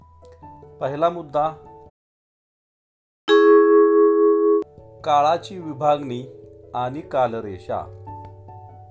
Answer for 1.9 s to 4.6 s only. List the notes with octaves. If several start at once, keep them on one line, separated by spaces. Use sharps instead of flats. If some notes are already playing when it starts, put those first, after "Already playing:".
E4 G#4 C#6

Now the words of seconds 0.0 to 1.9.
पहिला मुद्दा